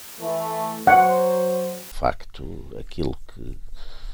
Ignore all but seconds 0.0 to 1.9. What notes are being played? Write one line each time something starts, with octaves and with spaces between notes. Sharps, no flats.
E3 A3
F#3 C5 F#5